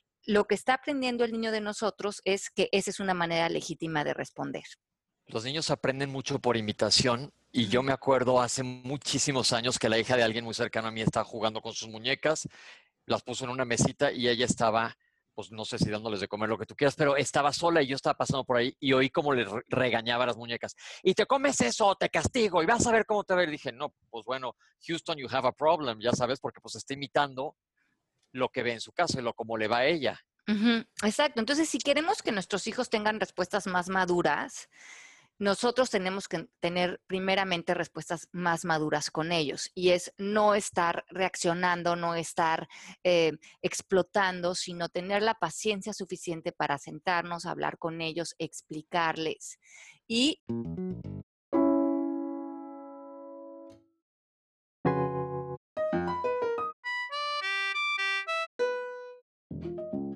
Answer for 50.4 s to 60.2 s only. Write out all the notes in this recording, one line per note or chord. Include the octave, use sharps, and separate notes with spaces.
A#2
E2
F#3
A#1
G1
C#4 E4 C#5
F2 C#3 F#4 B4 G#5 C6
D#5
F2
B5
B4
A#4
D#6
B5
D5
G4
D6
G4
E5
B4
E1
F4
D#5
C#2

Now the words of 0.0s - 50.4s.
lo que está aprendiendo el niño de nosotros es que esa es una manera legítima de responder. Los niños aprenden mucho por imitación y yo me acuerdo hace muchísimos años que la hija de alguien muy cercano a mí estaba jugando con sus muñecas, las puso en una mesita y ella estaba, pues no sé si dándoles de comer lo que tú quieras, pero estaba sola y yo estaba pasando por ahí y oí como le regañaba las muñecas. Y te comes eso, te castigo y vas a ver cómo te va. Y dije, no, pues bueno, Houston, you have a problem, ya sabes, porque pues está imitando lo que ve en su casa lo como le va a ella. Exacto. Entonces, si queremos que nuestros hijos tengan respuestas más maduras, nosotros tenemos que tener primeramente respuestas más maduras con ellos y es no estar reaccionando, no estar eh, explotando, sino tener la paciencia suficiente para sentarnos, hablar con ellos, explicarles. Y